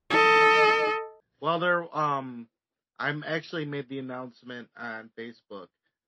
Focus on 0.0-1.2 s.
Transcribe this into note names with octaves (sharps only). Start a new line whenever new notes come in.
A4 D#5